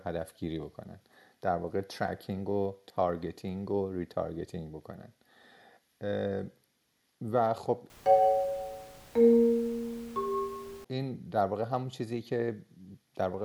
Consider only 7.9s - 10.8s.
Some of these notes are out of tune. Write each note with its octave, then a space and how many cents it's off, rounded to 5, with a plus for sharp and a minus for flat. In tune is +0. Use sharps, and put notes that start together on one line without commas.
A4 +5 C#5 +0 F#5 +30
A#3 +0 A#4 +0
G4 +15 C#6 -35